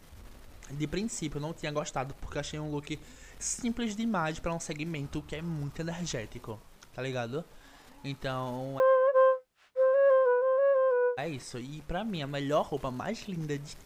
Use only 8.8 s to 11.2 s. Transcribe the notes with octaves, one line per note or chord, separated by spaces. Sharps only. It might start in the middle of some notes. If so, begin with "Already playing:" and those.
Already playing: C5
C#5
C5
C5
C#5
C5
B4
C5
C#5
C5
B4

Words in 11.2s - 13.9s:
é isso. E pra mim a melhor roupa mais linda de